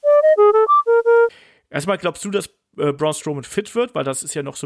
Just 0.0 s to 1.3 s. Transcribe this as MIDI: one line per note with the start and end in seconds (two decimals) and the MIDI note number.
0.04 0.20 74
0.23 0.33 75
0.37 0.50 68
0.53 0.64 69
0.68 0.80 86
0.86 1.00 70
1.05 1.24 70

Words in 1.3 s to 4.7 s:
erstmal glaubst du, dass äh, Braun Strowman fit wird, weil das ist ja noch so